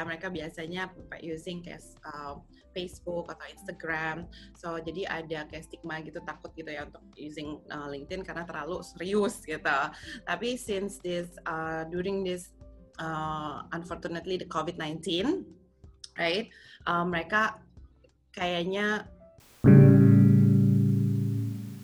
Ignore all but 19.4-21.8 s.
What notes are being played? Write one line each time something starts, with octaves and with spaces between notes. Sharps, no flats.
A2 C#3 G3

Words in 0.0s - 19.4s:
Mereka biasanya using kayak uh, Facebook atau Instagram. So jadi ada kayak stigma gitu takut gitu ya untuk using uh, LinkedIn karena terlalu serius gitu. Tapi since this uh, during this uh, unfortunately the COVID-19 right? Uh, mereka kayaknya